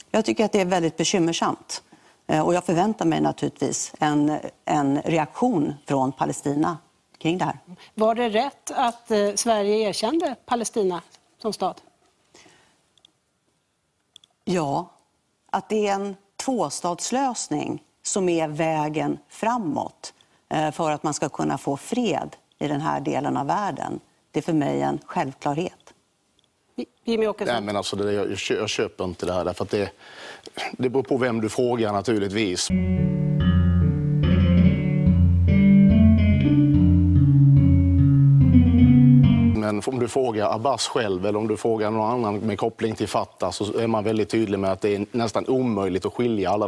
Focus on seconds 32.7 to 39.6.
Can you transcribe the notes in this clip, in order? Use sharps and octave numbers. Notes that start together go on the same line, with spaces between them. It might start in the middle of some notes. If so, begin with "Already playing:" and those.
Already playing: F2 F#3
D3
F2
D3
F2 F3
F#3
F3
G3
D3 F#3
F2
D3 G3
F2 A3
G#3
C#3
D4
F2
C#3
F2 C#4
C#3
F2 C4
B3
A#3
C#3 B3
F#2 A#3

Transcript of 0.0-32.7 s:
Jag tycker att det är väldigt bekymmersamt. Eh, och jag förväntar mig naturligtvis en, en reaktion från Palestina kring det här. Var det rätt att eh, Sverige erkände Palestina som stat? Ja, att det är en tvåstatslösning som är vägen framåt eh, för att man ska kunna få fred i den här delen av världen. Det är för mig en självklarhet. Jimmy Åkesson? Nej, men alltså det, jag, jag köper inte det här. Därför att det, det beror på vem du frågar naturligtvis.